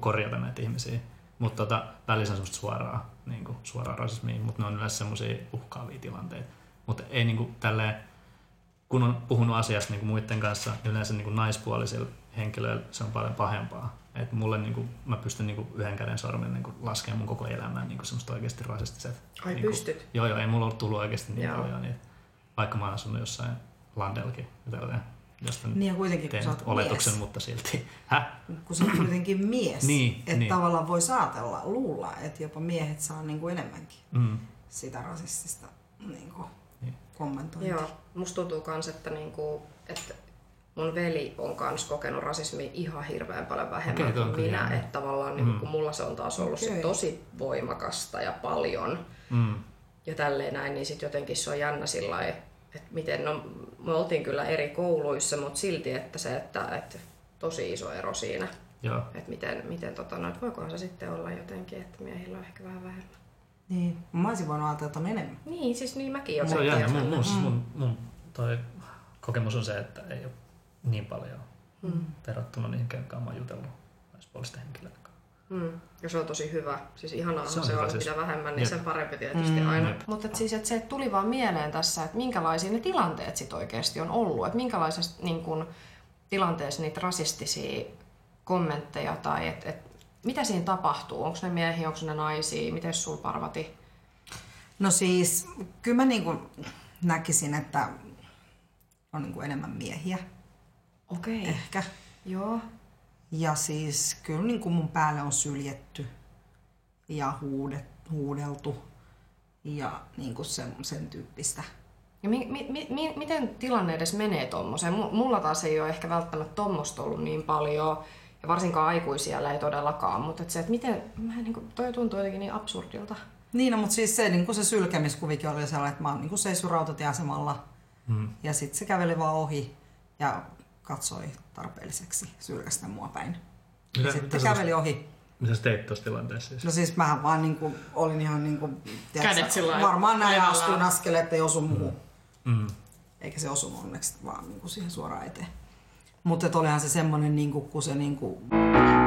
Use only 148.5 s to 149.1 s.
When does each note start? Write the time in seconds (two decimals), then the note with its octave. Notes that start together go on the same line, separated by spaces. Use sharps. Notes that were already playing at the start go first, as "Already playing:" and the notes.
Already playing: A1 A2 E3
148.74 B1 B2